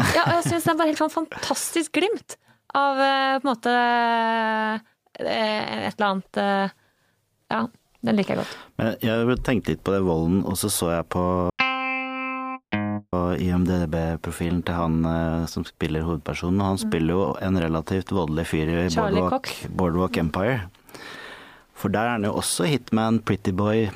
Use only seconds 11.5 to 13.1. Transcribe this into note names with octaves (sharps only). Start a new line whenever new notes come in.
C4
G#2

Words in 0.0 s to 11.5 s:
ja, jeg syns det er bare helt sånn fantastisk glimt av på en måte et eller annet Ja, den liker jeg godt. Men jeg tenkte litt på det volden, og så så jeg på